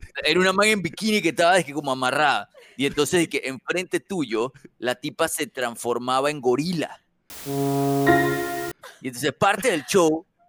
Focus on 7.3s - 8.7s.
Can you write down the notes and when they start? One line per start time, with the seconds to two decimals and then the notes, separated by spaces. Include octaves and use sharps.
7.47 C#3
8.07 F4 A#6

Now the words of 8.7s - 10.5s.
Y entonces parte del show,